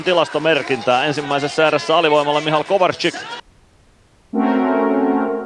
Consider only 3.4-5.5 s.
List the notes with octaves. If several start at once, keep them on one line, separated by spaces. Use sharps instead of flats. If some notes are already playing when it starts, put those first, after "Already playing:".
A3 C4 C#4 F#4 A#4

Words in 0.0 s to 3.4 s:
tilastomerkintää. Ensimmäisessä erässä alivoimalla Mihal Kovarczyk